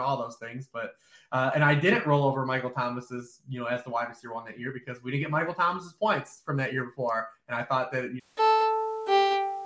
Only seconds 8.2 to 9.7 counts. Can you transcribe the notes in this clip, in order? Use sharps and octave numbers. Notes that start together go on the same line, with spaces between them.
A4
G4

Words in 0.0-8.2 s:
and all those things, but uh, and I didn't roll over Michael Thomas's, you know, as the wide receiver one that year because we didn't get Michael Thomas's points from that year before. And I thought that, you